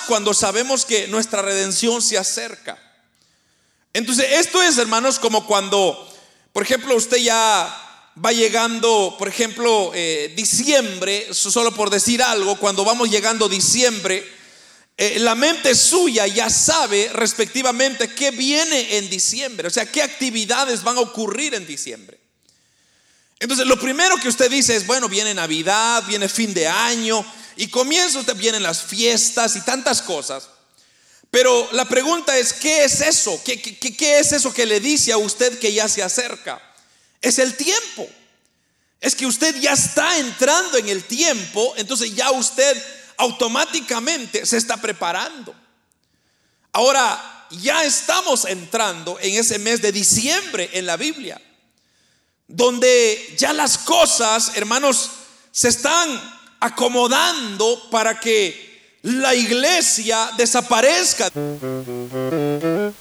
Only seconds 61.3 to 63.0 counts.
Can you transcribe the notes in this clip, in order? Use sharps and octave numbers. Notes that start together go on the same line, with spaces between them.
D3
C3
B2
C3
E3
D3
E3
G#3